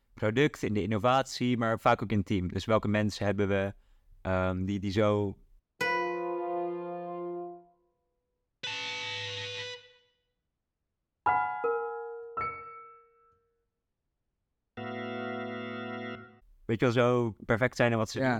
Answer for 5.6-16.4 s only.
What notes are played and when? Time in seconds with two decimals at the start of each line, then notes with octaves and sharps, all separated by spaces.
5.81 F3 F4 B4
8.64 B4 A5
11.26 F#5 G#5 B5 F6
11.64 A#4
12.37 E6 C#7
14.77 A2 B3 F#4 E5 F5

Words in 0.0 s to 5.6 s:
product, in de innovatie, maar vaak ook in team. Dus welke mensen hebben we ehm, die, die zo,